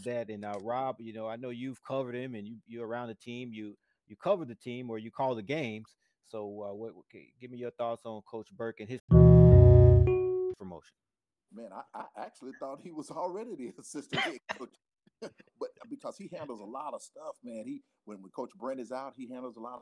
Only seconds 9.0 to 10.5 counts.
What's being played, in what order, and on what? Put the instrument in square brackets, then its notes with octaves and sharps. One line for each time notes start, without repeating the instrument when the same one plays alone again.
[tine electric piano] D2 E3 [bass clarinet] B2
[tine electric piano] C#2 F#2
F#4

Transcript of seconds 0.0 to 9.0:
that. And uh, Rob, you know, I know you've covered him, and you you're around the team. You you cover the team, or you call the games. So, uh, what, what, give me your thoughts on Coach Burke and his